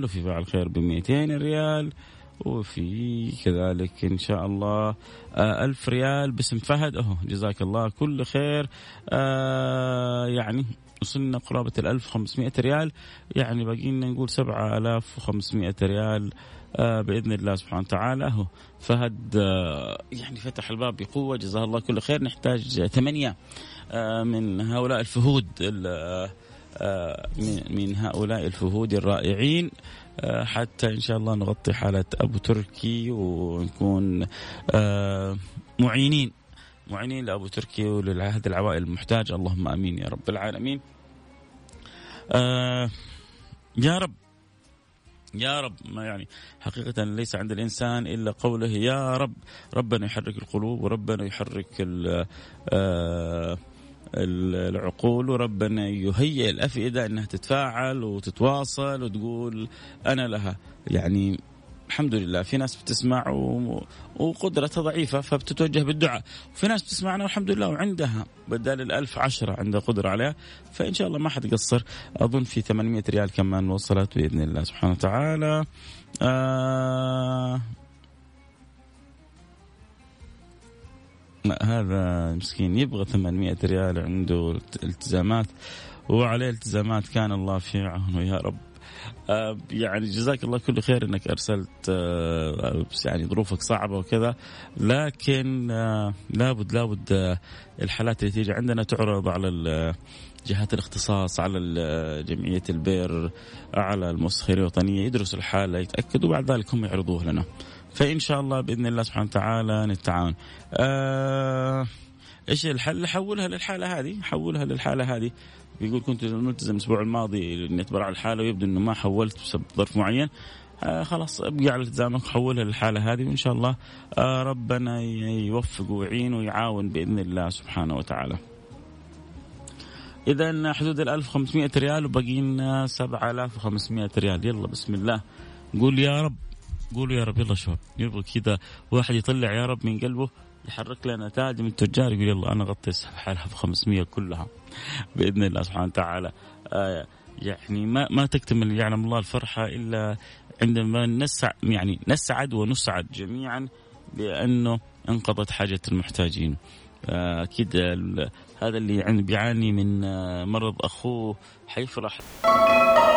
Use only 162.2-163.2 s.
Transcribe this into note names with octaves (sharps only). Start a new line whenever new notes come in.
E5 C#6
E5 D#7
D#5 A#5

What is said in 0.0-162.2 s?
وفي فعل خير ب 200 ريال. وفي كذلك إن شاء الله آه ألف ريال باسم فهد. اهو جزاك الله كل خير. آه يعني وصلنا قرابة ال 1500 ريال. يعني باقي لنا نقول 7500 ريال آه بإذن الله سبحانه وتعالى. هو فهد يعني فتح الباب بقوة جزاه الله كل خير. نحتاج ثمانية آه من هؤلاء الفهود من هؤلاء الفهود الرائعين. حتى إن شاء الله نغطي حالة أبو تركي ونكون معينين. معينين لأبو تركي ولهذه العوائل. المحتاجه اللهم آمين يا رب العالمين. آه يا رب. يا رب. ما يعني حقيقة ليس عند الإنسان إلا قوله يا رب. ربنا يحرك القلوب وربنا يحرك آه العقول وربنا يهيئ الأفئدة أنها تتفاعل وتتواصل وتقول أنا لها. يعني الحمد لله في ناس بتسمع و... وقدرتها ضعيفة فبتتوجه بالدعاء. وفي ناس بتسمعنا والحمد لله وعندها بدال الألف عشرة عندها قدرة عليها فإن شاء الله ما حد قصر أظن في 800 ريال كمان وصلت بإذن الله سبحانه وتعالى. آه هذا مسكين يبغى 800 ريال عنده التزامات وعليه التزامات كان الله في عونه يا رب. آه، يعني جزاك الله كل خير إنك أرسلت آه، يعني ظروفك صعبة وكذا. لكن آه، لابد لابد الحالات اللي تيجي عندنا تعرض على جهات الاختصاص على جمعية البير على المؤسسة الوطنية يدرسوا الحالة يتأكدوا وبعد ذلك هم يعرضوها لنا. فإن شاء الله بإذن الله سبحانه وتعالى نتعاون آه إيش الحل؟ حولها للحالة هذه، حولها للحالة هذه. يقول كنت ملتزم الأسبوع الماضي إني أتبرع الحالة ويبدو إنه ما حولت بسبب ظرف معين. آه خلاص ابقى على التزامك حولها للحالة هذه وإن شاء الله آه ربنا يوفق ويعين ويعاون بإذن الله سبحانه وتعالى. اذا حدود ال 1500 ريال وباقي لنا 7500 ريال يلا بسم الله قول يا رب قولوا يا رب يلا شباب يبغى كذا واحد يطلع يا رب من قلبه يحرك لنا تاج من التجار يقول يلا أنا غطي حالها ب 500 كلها بإذن الله سبحانه وتعالى آه يعني ما ما تكتمل يعلم الله الفرحة إلا عندما نسع يعني نسعد ونسعد جميعا بأنه انقضت حاجة المحتاجين. أكيد هذا اللي يعني بيعاني من آه، مرض أخوه حيفرح